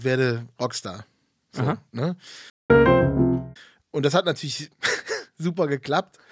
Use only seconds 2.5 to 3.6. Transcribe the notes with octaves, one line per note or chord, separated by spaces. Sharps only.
C#2 A#3 A#4
C3 F3 C4 C5
C#2
C3 F3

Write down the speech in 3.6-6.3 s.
Und das hat natürlich super geklappt.